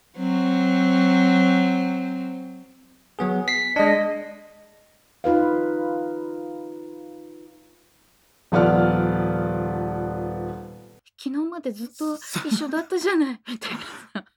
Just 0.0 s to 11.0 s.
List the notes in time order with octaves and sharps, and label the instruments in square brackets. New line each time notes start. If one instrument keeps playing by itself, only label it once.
[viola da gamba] F#3 C4
[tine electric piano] F#3 B3 G#4
B6 C7
[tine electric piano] G#3 D4 [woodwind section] D#5
[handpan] D#4 F4 B4 F5
[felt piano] D#1 F3 B3 D5 F6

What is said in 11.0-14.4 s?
昨日までずっと一緒だったじゃない、 みたいなさ。